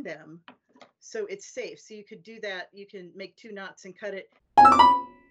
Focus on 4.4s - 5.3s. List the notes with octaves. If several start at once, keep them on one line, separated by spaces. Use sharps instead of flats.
G#5
E6
D6
B5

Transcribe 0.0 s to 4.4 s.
them so it's safe. So you could do that. You can make two knots and cut it